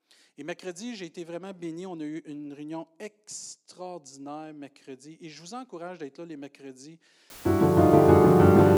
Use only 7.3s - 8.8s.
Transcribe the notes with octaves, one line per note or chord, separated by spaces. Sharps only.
G2 E4 F#4
D3 F3
G2 D#4 F4
D3 F3 F4 G4
G2 F#4 G#4
D3 F3
G2
D3 F3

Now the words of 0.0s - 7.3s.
Et mercredi, j'ai été vraiment béni. On a eu une réunion extraordinaire mercredi. Et je vous encourage d'être là les mercredis.